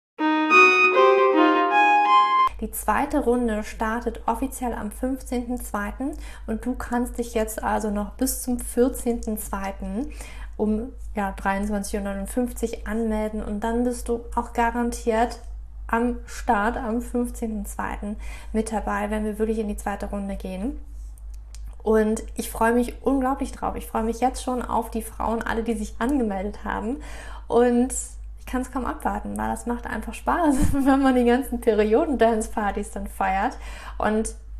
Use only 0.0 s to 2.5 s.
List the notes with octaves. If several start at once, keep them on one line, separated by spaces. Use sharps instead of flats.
D#4
F#4 D#6
G4 C5
D#4 F4
G#5
C6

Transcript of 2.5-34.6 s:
Die zweite Runde startet offiziell am 15.02. und du kannst dich jetzt also noch bis zum 14.02. um ja, 23.59 Uhr anmelden und dann bist du auch garantiert am Start am 15.02. mit dabei, wenn wir wirklich in die zweite Runde gehen. Und ich freue mich unglaublich drauf. Ich freue mich jetzt schon auf die Frauen, alle, die sich angemeldet haben. Und ich kann es kaum abwarten, weil das macht einfach Spaß, wenn man die ganzen Perioden-Dance-Partys dann feiert. Und